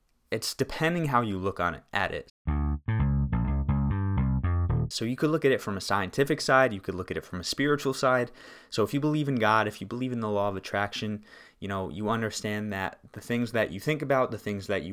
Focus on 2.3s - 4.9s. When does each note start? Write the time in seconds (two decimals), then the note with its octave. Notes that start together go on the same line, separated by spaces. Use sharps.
2.47 D2
2.88 A2
2.99 C#2
3.32 A#1
3.47 C#2
3.68 C#2
3.90 G2
4.17 C2
4.43 F2
4.69 D#1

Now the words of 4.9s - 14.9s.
So you could look at it from a scientific side, you could look at it from a spiritual side. So if you believe in God, if you believe in the law of attraction, you know, you understand that the things that you think about, the things that you